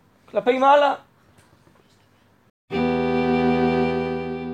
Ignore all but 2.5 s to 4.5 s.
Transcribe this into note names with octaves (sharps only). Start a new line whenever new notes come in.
E2 B3 G4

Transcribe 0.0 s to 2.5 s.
כלפי מעלה.